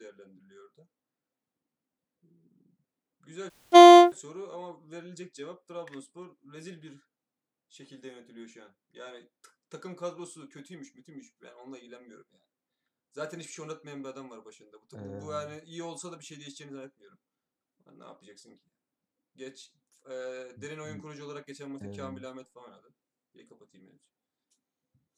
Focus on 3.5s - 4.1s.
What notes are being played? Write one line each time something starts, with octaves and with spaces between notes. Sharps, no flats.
F4